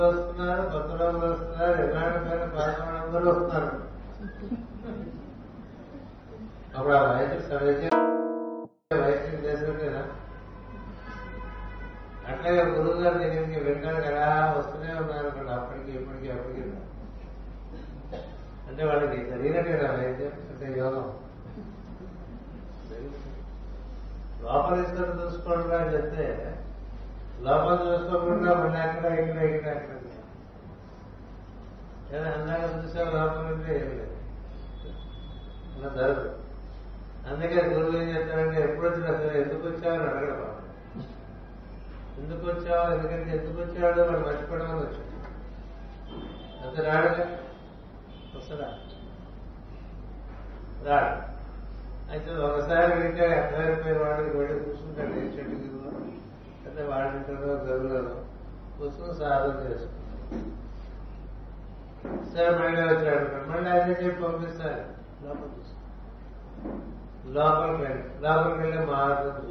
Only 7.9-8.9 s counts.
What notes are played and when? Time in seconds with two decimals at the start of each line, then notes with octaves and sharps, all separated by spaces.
7.91 A#3 D#4 E4 B4